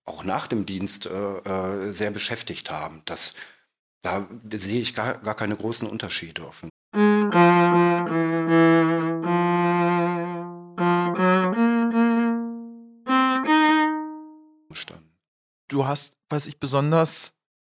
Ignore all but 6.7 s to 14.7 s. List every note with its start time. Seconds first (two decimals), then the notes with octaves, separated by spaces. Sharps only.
6.95 G#3
7.33 F3
7.72 F3
8.09 E3
8.48 E3
9.25 F3
10.79 F3
11.17 F#3
11.55 A#3
11.93 A#3
13.08 C4
13.47 D#4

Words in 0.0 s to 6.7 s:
auch nach dem Dienst äh, äh, sehr beschäftigt haben. Das, da sehe ich gar, gar keine großen Unterschiede offen